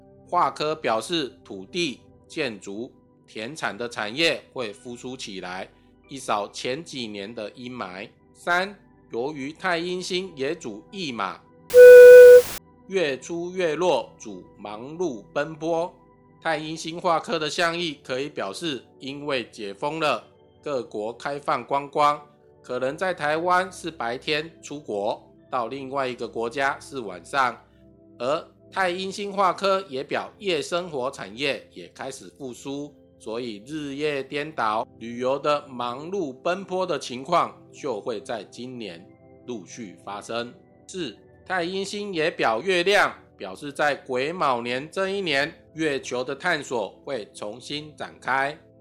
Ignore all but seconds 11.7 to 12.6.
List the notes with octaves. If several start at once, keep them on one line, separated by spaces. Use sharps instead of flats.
B4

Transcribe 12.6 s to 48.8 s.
月出月落主忙碌奔波。太阴星化科的象意可以表示，因为解封了，各国开放观光，可能在台湾是白天出国。到另外一个国家是晚上，而太阴星化科也表夜生活产业也开始复苏，所以日夜颠倒、旅游的忙碌奔波的情况就会在今年陆续发生。四太阴星也表月亮，表示在癸卯年这一年，月球的探索会重新展开。